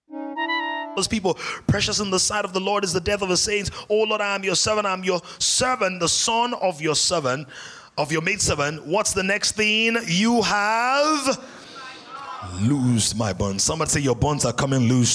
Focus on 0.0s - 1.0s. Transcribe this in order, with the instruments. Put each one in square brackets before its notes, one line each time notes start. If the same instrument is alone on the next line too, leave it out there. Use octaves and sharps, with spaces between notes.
[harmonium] C#4 D#4
[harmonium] D4 E4 [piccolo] A#5
[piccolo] B5
A#5